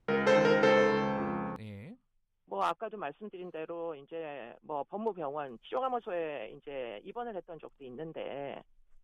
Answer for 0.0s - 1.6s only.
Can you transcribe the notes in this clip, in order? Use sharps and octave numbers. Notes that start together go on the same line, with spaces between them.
C#2 A#4
A4 C5
D#3
A#4
C#2 A4 C5
C#2
F2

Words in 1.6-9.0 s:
네. 뭐 아까도 말씀드린 대로 이제 뭐 법무병원 치료감호소에 이제 입원을 했던 적도 있는데